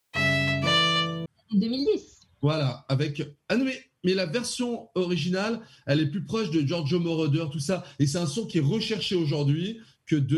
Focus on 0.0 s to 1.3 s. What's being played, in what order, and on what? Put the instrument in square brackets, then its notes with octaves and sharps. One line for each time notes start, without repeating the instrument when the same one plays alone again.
[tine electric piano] F#2 C#3 G3 C#4 [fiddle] E5
[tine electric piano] E3 A3 E4 B4 [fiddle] D5